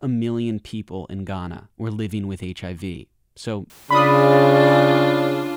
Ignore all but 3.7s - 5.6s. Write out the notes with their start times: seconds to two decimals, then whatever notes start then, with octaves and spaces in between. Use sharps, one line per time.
3.91 C#3 D4 F4 D5 B5 D#6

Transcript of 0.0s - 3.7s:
a million people in Ghana were living with HIV. So